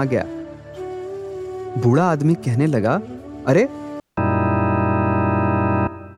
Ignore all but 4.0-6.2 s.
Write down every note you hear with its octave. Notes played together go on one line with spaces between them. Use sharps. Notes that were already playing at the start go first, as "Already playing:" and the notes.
F#2 A#2 G3 D#4 E4